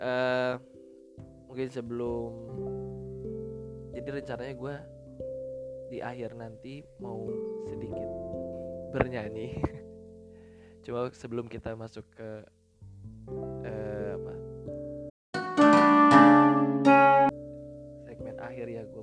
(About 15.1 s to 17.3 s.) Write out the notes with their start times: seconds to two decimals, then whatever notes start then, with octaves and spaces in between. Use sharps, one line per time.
15.34 F#4
15.57 A3 D4 F#5
15.73 G3 F#4
16.11 C#3 A3
16.85 C#4 A#5